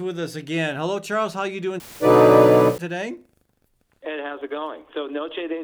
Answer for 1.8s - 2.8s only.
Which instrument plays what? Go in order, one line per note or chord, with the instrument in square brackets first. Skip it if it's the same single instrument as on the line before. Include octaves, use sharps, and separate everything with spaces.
[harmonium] B2 D3 F#3 D#4 B4 D5